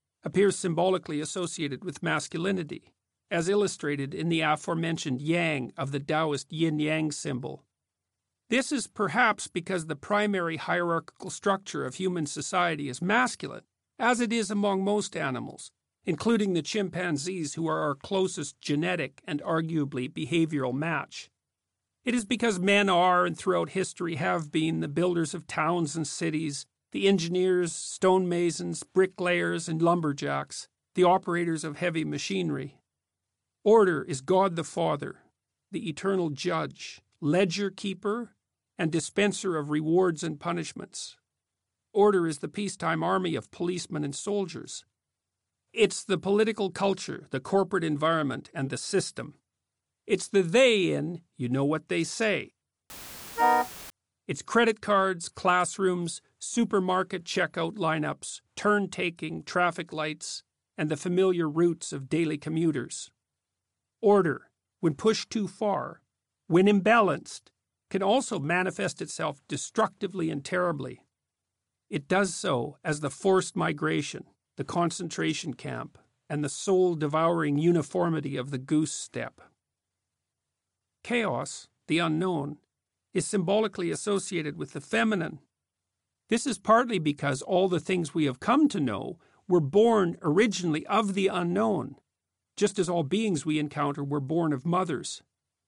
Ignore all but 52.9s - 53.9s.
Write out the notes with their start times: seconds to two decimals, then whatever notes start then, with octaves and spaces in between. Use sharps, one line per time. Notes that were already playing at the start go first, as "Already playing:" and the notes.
53.37 B3 D#4 A#4